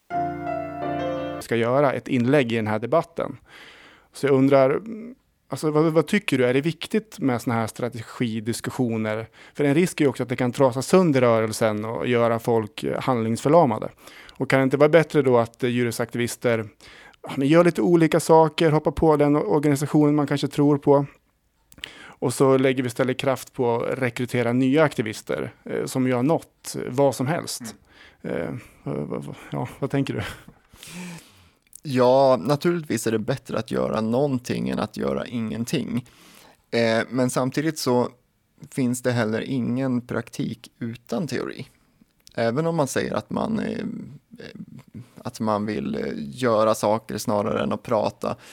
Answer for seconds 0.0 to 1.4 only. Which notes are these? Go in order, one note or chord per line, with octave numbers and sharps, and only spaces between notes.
F2 D3 F3 F5
E5
F2 D3 F3 D5
C5
D4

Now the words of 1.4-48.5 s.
ska göra, ett inlägg i den här debatten. Så jag undrar, alltså, vad, vad tycker du, är det viktigt med sådana här strategidiskussioner? För en risk är ju också att det kan trasa sönder rörelsen och göra folk eh, handlingsförlamade. Och kan det inte vara bättre då att eh, djurrättsaktivister gör lite olika saker, hoppar på den organisationen man kanske tror på, och så lägger vi istället kraft på att rekrytera nya aktivister eh, som gör något, vad som helst. Mm. Eh, ja, vad tänker du? Ja, naturligtvis är det bättre att göra någonting än att göra ingenting. Eh, men samtidigt så finns det heller ingen praktik utan teori. Även om man säger att man att man vill eh, göra saker snarare än att prata.